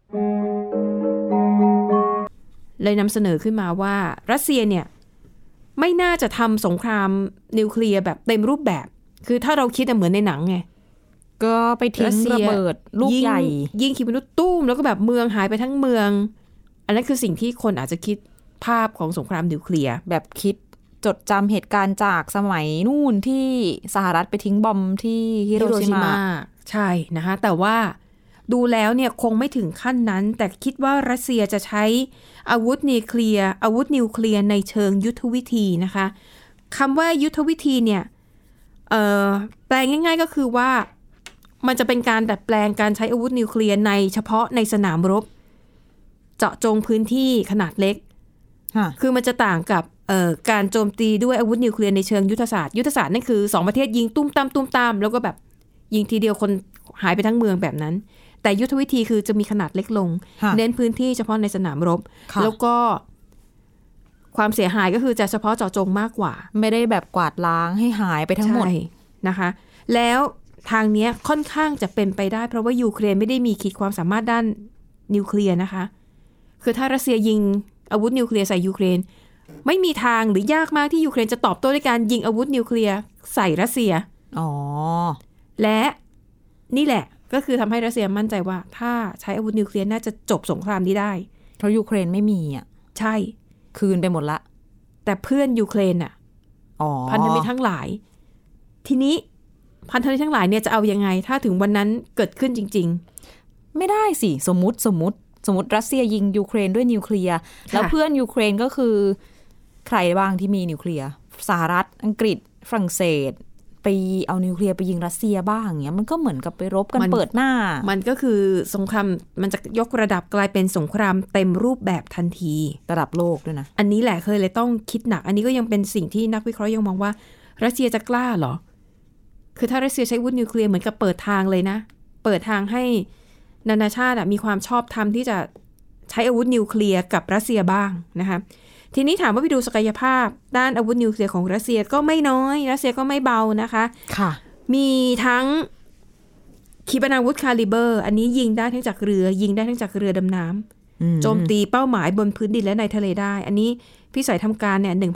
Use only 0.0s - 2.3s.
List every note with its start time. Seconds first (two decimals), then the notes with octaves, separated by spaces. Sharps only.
0.13 G#3 G#4 D#5 F#5
0.42 G#4 D#5 F#5
0.71 G#3 D#4 A#4 C#5
1.01 D#4 A#4 C#5
1.30 G#3 G#4 F#5 A#5
1.59 G#4 F#5 A#5
1.88 G#3 G#4 D#5 F#5 C#6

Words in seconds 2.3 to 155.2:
เลยนำเสนอขึ้นมาว่ารัสเซียเนี่ยไม่น่าจะทำสงครามนิวเคลียร์แบบเต็มรูปแบบคือถ้าเราคิดอะเหมือนในหนังไงก็ไปทิ้รังสเซียระเบิดลูกยิงใหญ่ยิงขีปนาวุธตุ้มแล้วก็แบบเมืองหายไปทั้งเมืองอันนั้นคือสิ่งที่คนอาจจะคิดภาพของสงครามนิวเคลียร์แบบคิดจดจำเหตุการณ์จากสมัยนู่นที่สหรัฐไปทิ้งบอมที่ฮิโรชิมาใช่นะคะแต่ว่าดูแล้วเนี่ยคงไม่ถึงขั้นนั้น แต่คิดว่ารัสเซียจะใช้อาวุธนิวเคลียร์อาวุธนิวเคลียร์ในเชิงยุทธวิธีนะคะคำว่ายุทธวิธีเนี่ยเอ่อแปลงง่าย ๆก็คือว่ามันจะเป็นการดัดแปลงการใช้อาวุธนิวเคลียร์ในเฉพาะในสนามรบเจาะจงพื้นที่ขนาดเล็กค่ะคือมันจะต่างกับเอ่อการโจมตีด้วยอาวุธนิวเคลียร์ในเชิงยุทธศาสตร์ ยุทธศาสตร์นั่นคือสองประเทศยิงตุ้มตามตุ้มตามแล้วก็แบบยิงทีเดียวคนหายไปทั้งเมืองแบบนั้นแต่ยุทธวิธีคือจะมีขนาดเล็กลงค่ะเน้นพื้นที่เฉพาะในสนามรบค่ะแล้วก็ความเสียหายก็คือจะเฉพาะเจาะจงมากกว่า ไม่ได้แบบกวาดล้างให้หายไปทั้งหมดใช่นะคะแล้วทางเนี้ยค่อนข้างจะเป็นไปได้ เพราะว่ายูเครนไม่ได้มีขีดความสามารถด้านนิวเคลียร์นะคะคือถ้ารัสเซียยิงอาวุธนิวเคลียร์ใส่ยูเครนไม่มีทางหรือยากมากที่ยูเครนจะตอบโต้ด้วยการยิงอาวุธนิวเคลียร์ใส่รัสเซียอ๋อและนี่แหละก็คือทำให้รัสเซียมั่นใจว่า ถ้าใช้อาวุธนิวเคลียร์น่าจะจบสงครามนี้ได้เพราะยูเครนไม่มีอะใช่คืนไปหมดละแต่เพื่อนยูเครนน่ะอ๋อพันธมิตรทั้งหลายทีนี้พันธมิตรทั้งหลายเนี่ยจะเอายังไง ถ้าถึงวันนั้นเกิดขึ้นจริงไม่ได้สิ สมมติสมมติสมมติรัสเซียยิงยูเครนด้วยนิวเคลียร์ค่ะแล้วเพื่อนยูเครนก็คือใครบ้างที่มีนิวเคลียร์สหรัฐอังกฤษฝรั่งเศสไปเอานิวเคลียร์ไปยิงรัสเซียบ้างอย่างเงี้ยมันก็เหมือนกับไปรบกันมันเปิดหน้ามันก็คือสงครามมันจะยกระดับกลายเป็นสงครามเต็มรูปแบบทันทีระดับโลกด้วยนะอันนี้แหละเคยเลยต้องคิดหนัก อันนี้ก็ยังเป็นสิ่งที่นักวิเคราะห์ยังมองว่ารัสเซียจะกล้าเหรอคือถ้ารัสเซียใช้อาวุธนิวเคลียร์เหมือนกับเปิดทางเลยนะเปิดทางให้นานาชาติอะมีความชอบธรรมที่จะใช้อาวุธนิวเคลียร์กับรัสเซียบ้างนะคะทีนี้ถามว่าไปดูศักยภาพด้านอาวุธนิวเคลียร์ของรัสเซียก็ไม่น้อยรัสเซียก็ไม่เบานะคะค่ะมีทั้งขีปนาวุธคาลิเบอร์ อันนี้ยิงได้ทั้งจากเรือ ยิงได้ทั้งจากเรือดำน้ำโจมตีเป้าหมายบนพื้นดินและในทะเลได้ อันนี้พิสัยทำการเนี่ย